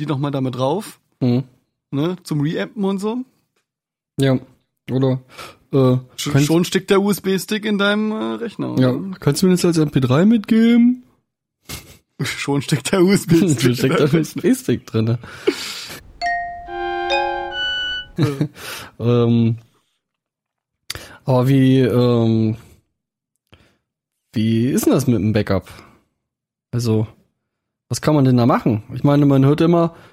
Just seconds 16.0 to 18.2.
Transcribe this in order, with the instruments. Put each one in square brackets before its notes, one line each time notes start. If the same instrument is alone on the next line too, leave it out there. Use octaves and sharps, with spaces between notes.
[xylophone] F5 A#6
[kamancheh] F4 G5
[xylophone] C#5 G#5 D#7
[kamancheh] F#6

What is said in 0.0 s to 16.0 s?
die noch mal damit drauf, Mhm. ne, zum Reampen und so. Ja. Oder äh, Sch schon steckt der USB-Stick in deinem äh, Rechner. ja, oder? kannst du mir das als MP3 mitgeben? Schon steckt der USB-Stick. steckt da ein USB-Stick drin.